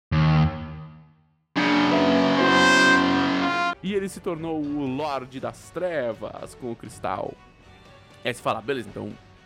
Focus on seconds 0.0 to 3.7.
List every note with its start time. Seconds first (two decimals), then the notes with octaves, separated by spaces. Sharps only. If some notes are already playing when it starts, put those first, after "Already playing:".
0.12 D#2
1.57 F#2 C#3 D4 C#7
1.91 A#3 B4 E5
2.38 B3 E4 F#4 C5
3.40 F4